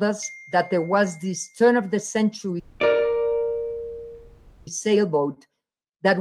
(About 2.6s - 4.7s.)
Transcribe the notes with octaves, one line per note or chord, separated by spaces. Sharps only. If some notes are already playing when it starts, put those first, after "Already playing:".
A#4 D5